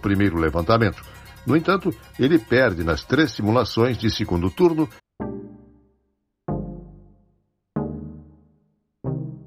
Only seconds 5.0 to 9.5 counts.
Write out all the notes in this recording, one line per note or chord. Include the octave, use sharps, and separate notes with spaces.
C2 A#2 G#3 D4 G4
G1 G2 D3 F3 G#3
D#2 D3 G#3
C2 C3 D#3